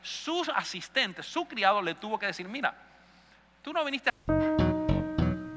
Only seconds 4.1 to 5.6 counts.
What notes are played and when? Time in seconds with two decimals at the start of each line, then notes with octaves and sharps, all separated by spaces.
4.28 F#1 D#4
4.58 E2 B2 F#3
4.88 F#1
5.18 E2 B2 F#3